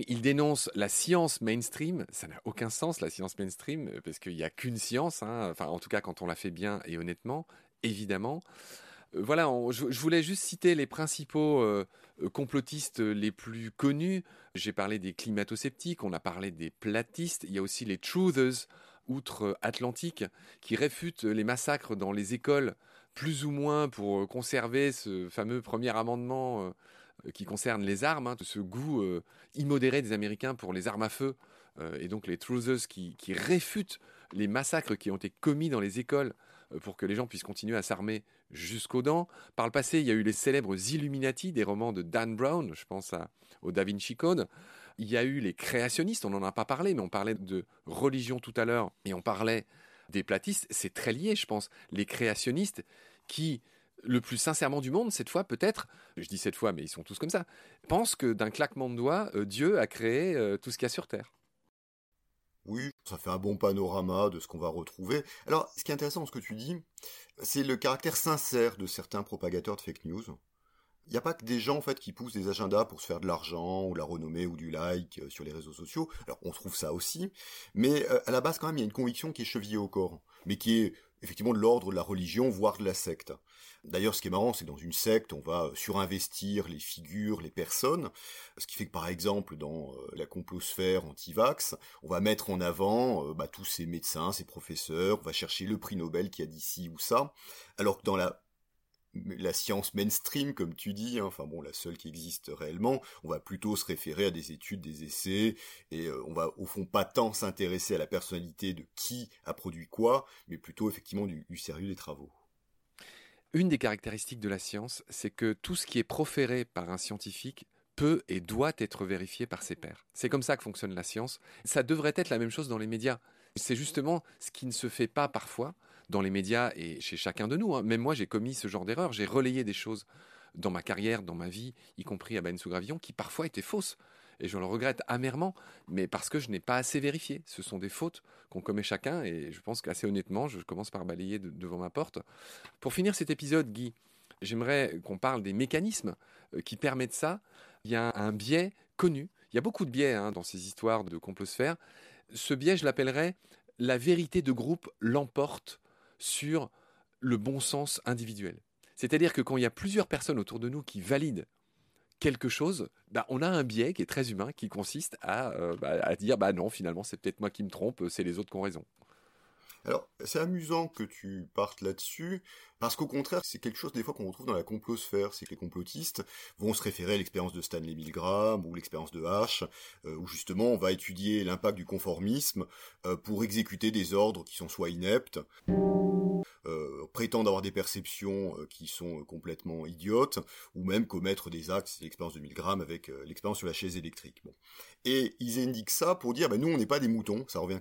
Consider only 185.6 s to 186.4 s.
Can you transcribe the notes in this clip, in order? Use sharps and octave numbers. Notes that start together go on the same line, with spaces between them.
F3 F#3 D4 D#4 G4